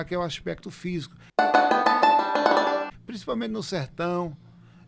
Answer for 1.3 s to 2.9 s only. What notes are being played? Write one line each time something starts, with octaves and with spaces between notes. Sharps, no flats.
D4 F#5
D4 F#5
B3 G5
B3 A5
D4 A5
G3
D4
F#5
G3
D5
D4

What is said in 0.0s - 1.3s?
que é o aspecto físico,